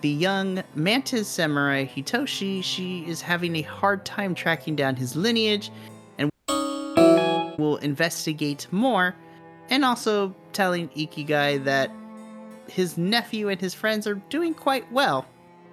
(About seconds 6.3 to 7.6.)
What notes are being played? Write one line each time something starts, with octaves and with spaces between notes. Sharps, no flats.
C#4 D#4 C#6
E3 F#3 E4
G#5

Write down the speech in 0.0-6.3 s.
the young mantis samurai Hitoshi she is having a hard time tracking down his lineage and